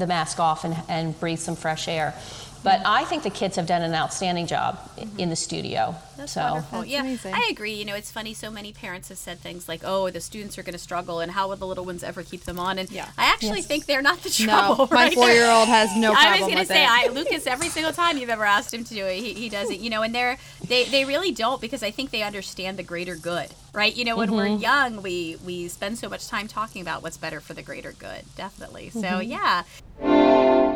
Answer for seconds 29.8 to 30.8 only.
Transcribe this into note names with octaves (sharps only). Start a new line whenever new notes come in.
C3 A3 D4 F4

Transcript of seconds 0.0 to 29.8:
the mask off and, and breathe some fresh air. But I think the kids have done an outstanding job i- in the studio. That's so. wonderful. That's yeah, amazing. I agree. You know, it's funny. So many parents have said things like, "Oh, the students are going to struggle, and how will the little ones ever keep them on?" And Yeah. I actually Yes. think they're not the trouble. No, trouble. my four-year-old has no problem. I was going to say. I, Lucas, every single time you've ever asked him to do it, he, he does it. You know, and they're they they really don't because I think they understand the greater good, right? You know, when we're Mm-hmm. young, we we spend so much time talking about what's better for the greater good. Definitely. So Mm-hmm. yeah.